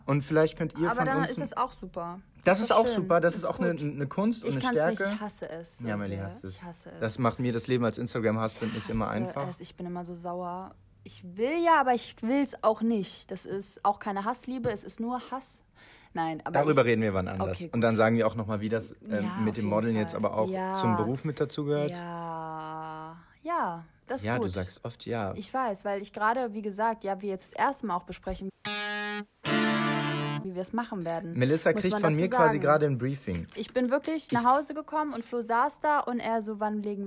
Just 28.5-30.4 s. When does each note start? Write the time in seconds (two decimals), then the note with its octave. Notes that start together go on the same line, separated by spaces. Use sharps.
28.66 G#3
29.47 D3 A3 D4 E4 F4